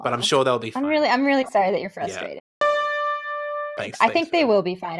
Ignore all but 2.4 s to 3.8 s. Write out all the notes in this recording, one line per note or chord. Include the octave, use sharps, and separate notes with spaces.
D5